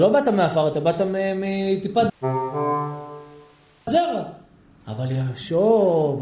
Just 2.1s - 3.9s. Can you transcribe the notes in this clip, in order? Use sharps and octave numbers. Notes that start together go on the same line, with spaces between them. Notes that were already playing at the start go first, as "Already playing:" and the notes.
C3
D3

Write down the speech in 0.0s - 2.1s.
לא באת מעפר, אתה באת מטיפת